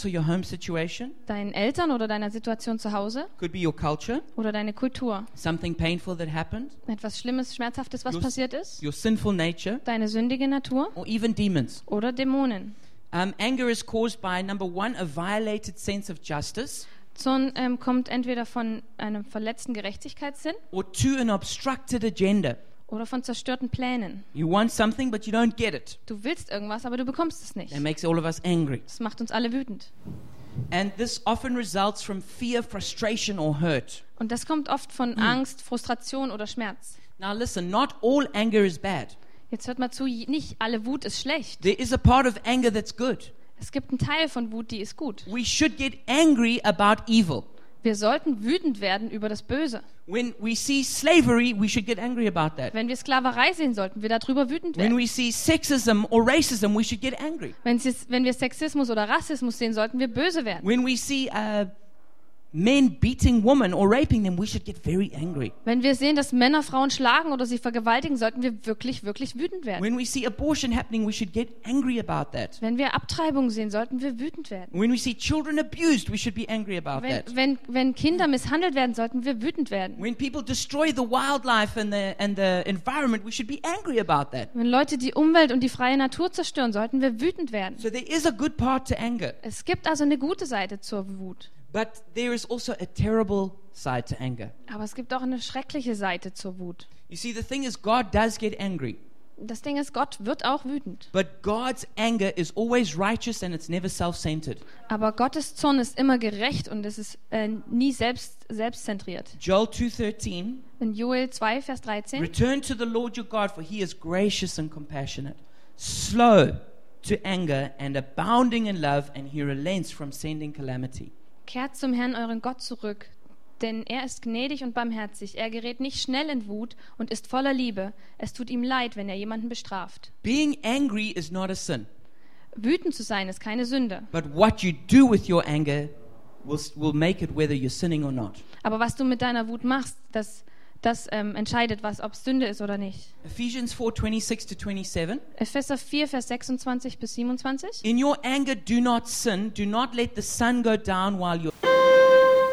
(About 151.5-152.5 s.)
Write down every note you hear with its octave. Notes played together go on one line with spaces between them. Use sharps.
C5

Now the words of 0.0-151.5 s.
or your home situation, deinen Eltern oder deiner Situation zu Hause could be your culture, oder deine Kultur. something painful that happened, Etwas Schlimmes, Schmerzhaftes, was Your- passiert ist. your sinful nature, Deine sündige Natur or even demons. oder Dämonen. Um, anger is caused by number one, a violated sense of justice. Zorn ähm, kommt entweder von einem verletzten Gerechtigkeitssinn or to an obstructed agenda. oder von zerstörten Plänen. You want something, but you don't get it. Du willst irgendwas, aber du bekommst es nicht. That makes all of us angry. Das macht uns alle wütend. And this often results from fear, frustration, or hurt. Und das kommt oft von Angst, Frustration oder Schmerz. Now, listen, not all anger is bad. Jetzt hört mal zu, nicht alle Wut ist schlecht. There is a part of anger that's good. Es gibt einen Teil von Wut, die ist gut. We should get angry about evil. Wir sollten wütend werden über das Böse. When we see slavery, we should get angry about that. Wenn wir Sklaverei sehen, sollten wir darüber wütend When werden. we see sexism or racism, we should get angry. Wenn, wenn wir Sexismus oder Rassismus sehen, sollten wir böse werden. When we see uh, men beating women or raping them, we should get very angry. Wenn wir sehen, dass Männer Frauen schlagen oder sie vergewaltigen, sollten wir wirklich, wirklich wütend werden. When we see abortion happening, we should get angry about that. Wenn wir Abtreibung sehen, sollten wir wütend werden. When we see children abused, we should be angry about that. Wenn, wenn, wenn Kinder misshandelt werden, sollten wir wütend werden. When people destroy the wildlife and the, and the environment, we should be angry about that. Wenn Leute die Umwelt und die freie Natur zerstören, sollten wir wütend werden. So there is a good part to anger, Es gibt also eine gute Seite zur Wut. But there is also a terrible side to anger. Aber es gibt auch eine schreckliche Seite zur Wut. You see, the thing is, God does get angry, Das Ding ist, Gott wird auch wütend. but God's anger is always righteous and it's never self centered. Aber Gottes Zorn ist immer gerecht und es ist äh, nie selbst, selbstzentriert. Joel 2:13 In Joel 2, Vers 13. Return to the Lord your God for he is gracious and compassionate slow to anger and abounding in love and he relents from sending calamity. Kehrt zum Herrn euren Gott zurück, denn er ist gnädig und barmherzig. Er gerät nicht schnell in Wut und ist voller Liebe. Es tut ihm leid, wenn er jemanden bestraft. Being angry is not a sin, Wütend zu sein ist keine Sünde. but what you do with your anger will, will make it whether you're sinning or not. Aber was du mit deiner Wut machst, das, das ähm, entscheidet, was, ob es Sünde ist oder nicht. Ephesians 4:26 to 27 Epheser 4, Vers 26 bis 27. In your anger do not sin do not let the sun go down while you